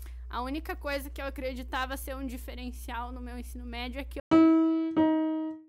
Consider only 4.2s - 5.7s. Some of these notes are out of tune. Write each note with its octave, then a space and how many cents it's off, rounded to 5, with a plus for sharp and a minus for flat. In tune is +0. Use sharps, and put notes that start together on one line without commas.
E4 -35
D#4 +20